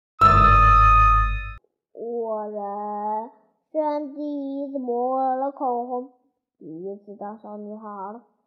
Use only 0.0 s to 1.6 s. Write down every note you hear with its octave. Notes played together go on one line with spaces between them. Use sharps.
G1 G#2 D#6 E6 A6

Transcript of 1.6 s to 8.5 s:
我人生第一次抹了口红，第一次当小女孩了。